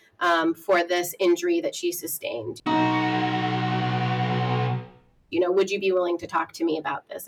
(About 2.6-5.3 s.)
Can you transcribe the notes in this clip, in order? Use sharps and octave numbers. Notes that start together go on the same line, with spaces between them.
B1 D#4 F#4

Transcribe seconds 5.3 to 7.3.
You know, would you be willing to talk to me about this?